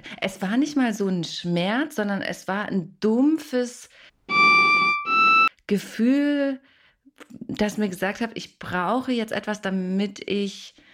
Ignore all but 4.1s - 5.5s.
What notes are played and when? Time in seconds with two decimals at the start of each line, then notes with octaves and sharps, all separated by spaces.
4.32 D6
5.08 E6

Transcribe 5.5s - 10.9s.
Gefühl, das mir gesagt hat, ich brauche jetzt etwas, damit ich